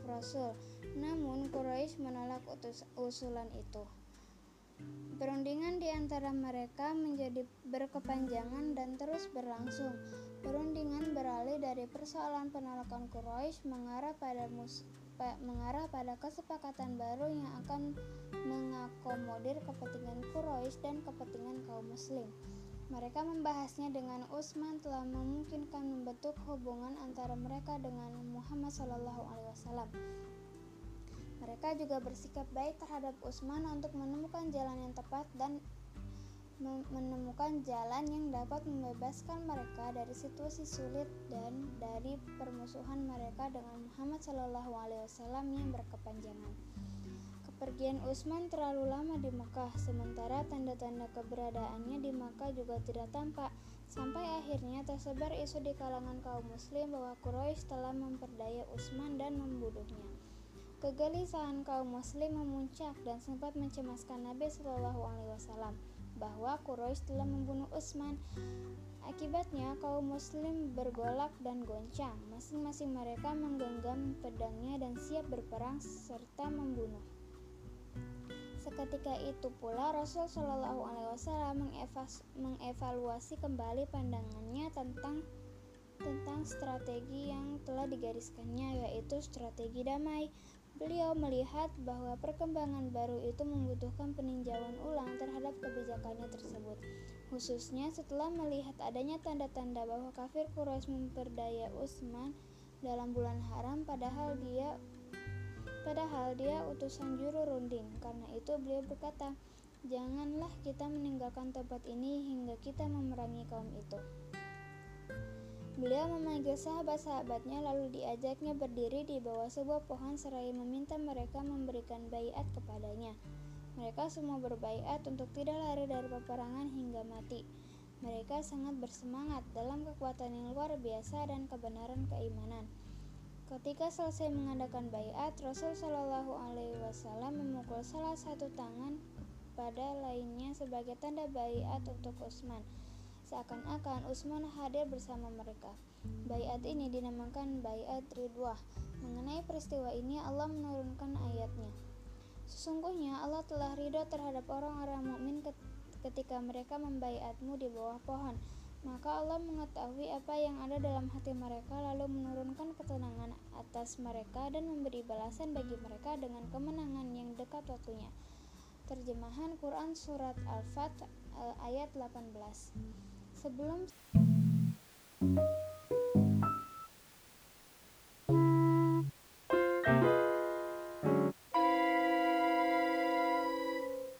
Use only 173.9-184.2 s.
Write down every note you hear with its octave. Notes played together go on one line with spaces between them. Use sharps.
B2 E3 G#3 A3
F#2
D#5
B4
G#1
E6
C#3 E4
F4 C5
C3 A#3 E5 G6 A#6
F4 G#4 B4 D#5
D3 F#3 G#3 C#4
C#4 E4 B4 C5 F5 B5